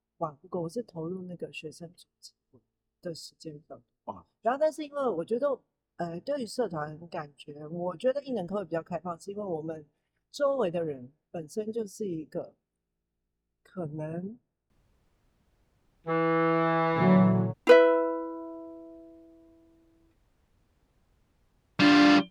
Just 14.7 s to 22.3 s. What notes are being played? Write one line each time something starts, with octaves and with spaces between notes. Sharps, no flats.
E3
A#2 D3 F#3
E4 B4 E5
G3 D4 F4